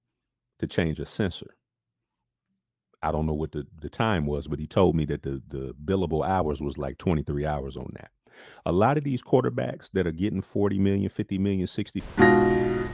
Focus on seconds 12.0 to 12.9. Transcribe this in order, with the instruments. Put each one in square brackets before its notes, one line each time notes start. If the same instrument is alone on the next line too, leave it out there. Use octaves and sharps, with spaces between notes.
[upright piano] G#2 B2 F4 A#6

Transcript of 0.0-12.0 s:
to change a sensor. I don't know what the, the time was, but he told me that the, the billable hours was like 23 hours on that. A lot of these quarterbacks that are getting 40 million, 50 million, 60